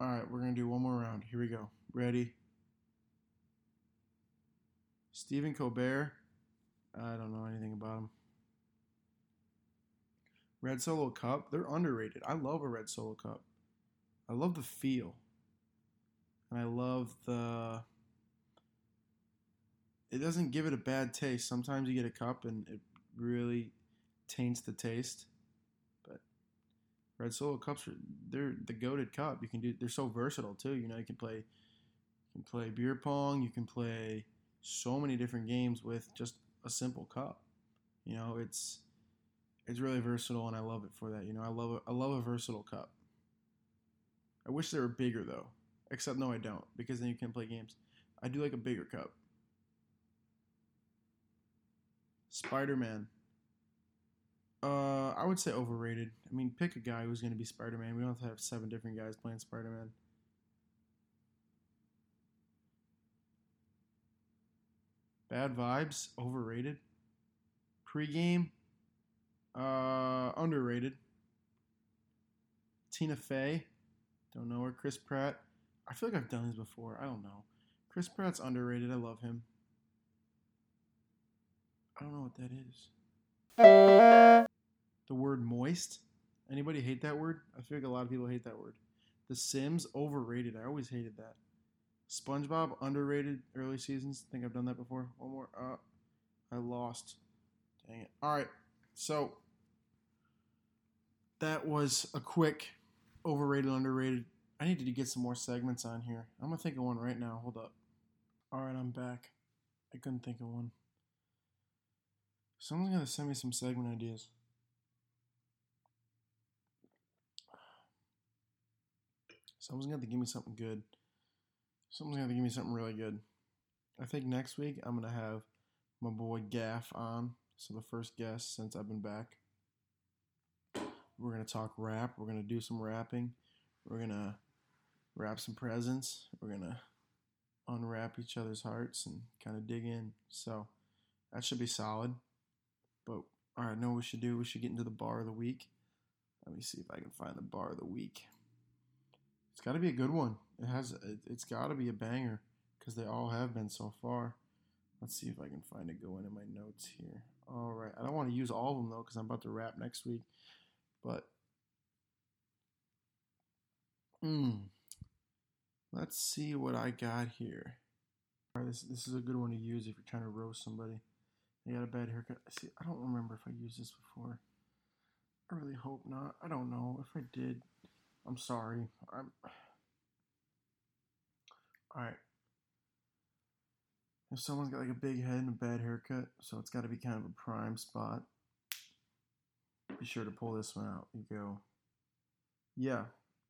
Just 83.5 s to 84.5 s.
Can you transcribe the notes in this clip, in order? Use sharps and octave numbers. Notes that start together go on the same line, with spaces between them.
A#3
G3 E5
E5
A#3
C#5